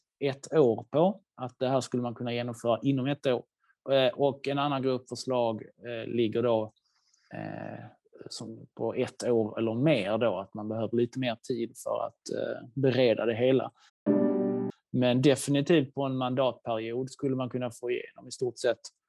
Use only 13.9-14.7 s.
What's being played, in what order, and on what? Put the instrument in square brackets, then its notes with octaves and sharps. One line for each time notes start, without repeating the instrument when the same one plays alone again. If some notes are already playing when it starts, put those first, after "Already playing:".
[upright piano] B2 G3 D4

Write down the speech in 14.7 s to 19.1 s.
Men definitivt på en mandatperiod skulle man kunna få igenom i stort sett